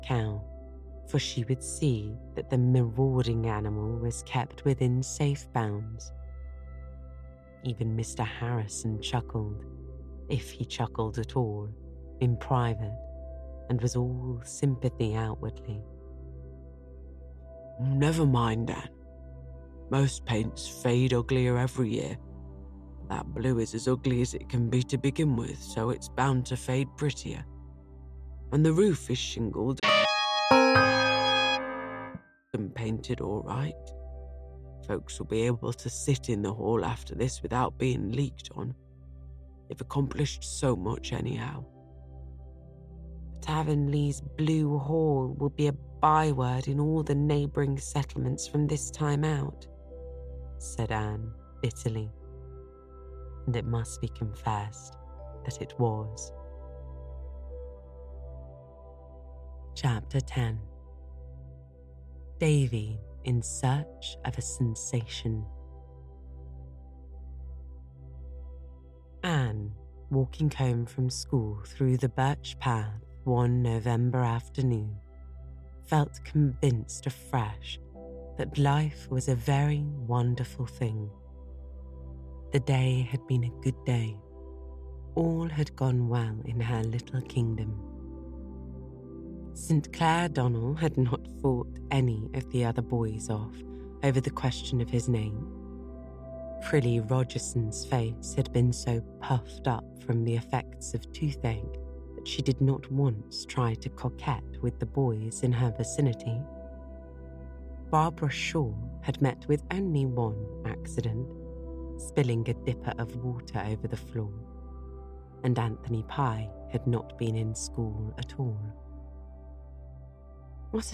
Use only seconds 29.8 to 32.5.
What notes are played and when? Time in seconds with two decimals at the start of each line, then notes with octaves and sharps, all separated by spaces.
29.84 G#2 D5 D#5 C#6
30.05 G#5
30.51 C4 A#4
30.75 A1 D#6 G6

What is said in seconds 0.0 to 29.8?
cow for she would see that the marauding animal was kept within safe bounds. Even Mr. Harrison chuckled, if he chuckled at all, in private, and was all sympathy outwardly. Never mind, Anne. Most paints fade uglier every year. That blue is as ugly as it can be to begin with, so it's bound to fade prettier and the roof is shingled